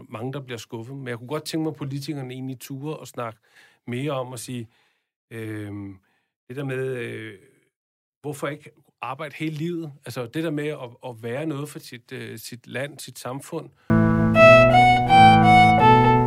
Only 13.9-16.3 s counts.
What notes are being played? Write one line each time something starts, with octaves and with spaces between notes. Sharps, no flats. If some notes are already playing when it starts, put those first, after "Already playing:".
Already playing: A2 E3
B2 E5
F#5
A2 E3 G5
F#5
B2 A4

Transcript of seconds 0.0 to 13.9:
mange, der bliver skuffet. Men jeg kunne godt tænke mig, at politikerne egentlig ture og snakke mere om at sige, øh, det der med... Øh, hvorfor ikke arbejde hele livet? Altså det der med at, at være noget for sit, øh, sit land, sit samfund,